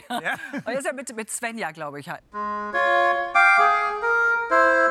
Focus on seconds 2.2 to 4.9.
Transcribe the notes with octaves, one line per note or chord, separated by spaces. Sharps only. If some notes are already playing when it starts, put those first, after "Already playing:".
G#3
F4 C#5
F5 G5 D6
G#4
A#4
E4 C5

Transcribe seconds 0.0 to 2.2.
Ja. Und jetzt ja mit, mit Svenja, glaube ich, ne?